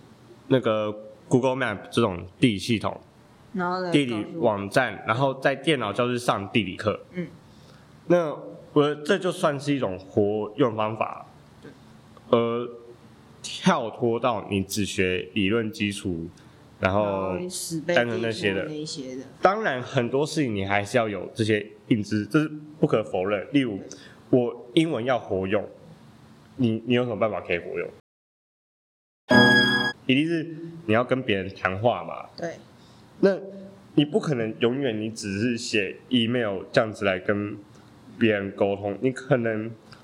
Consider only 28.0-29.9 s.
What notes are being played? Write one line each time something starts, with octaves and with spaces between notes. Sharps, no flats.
C#2 B2 G#6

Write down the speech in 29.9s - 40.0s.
一定是你要跟别人谈话嘛，对，那 你不可能永远你只是写 email 这样子来跟 别人沟通，你可能，